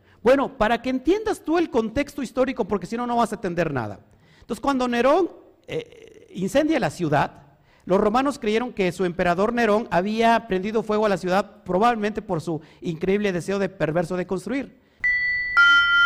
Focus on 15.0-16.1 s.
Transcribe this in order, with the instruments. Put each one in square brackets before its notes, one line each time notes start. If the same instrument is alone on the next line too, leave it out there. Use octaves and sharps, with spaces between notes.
[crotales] B6
F6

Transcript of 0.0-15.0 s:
Bueno, para que entiendas tú el contexto histórico, porque si no, no vas a entender nada. Entonces, cuando Nerón eh, incendia la ciudad, los romanos creyeron que su emperador Nerón había prendido fuego a la ciudad probablemente por su increíble deseo de perverso de construir.